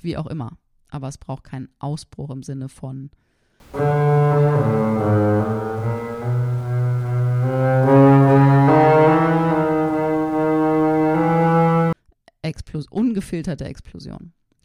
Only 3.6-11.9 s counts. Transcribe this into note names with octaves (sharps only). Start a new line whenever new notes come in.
D3
A2
G#2
A2
A#2
B2
B2
B2
C3
C#3
C#3
D#3
E3
D#3
D#3
D#3
E3